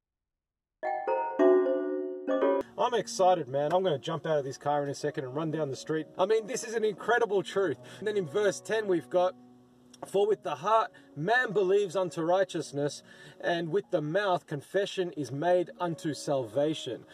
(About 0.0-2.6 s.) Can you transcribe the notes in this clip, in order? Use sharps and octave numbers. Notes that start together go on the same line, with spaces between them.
D#5 F#5 G5
A4 C5 A#5
C#4 D4 F#4 C5 E5 D6
C5
C#4 C5 D#5 D6
C#4 F4 G4 A4 C#5 D5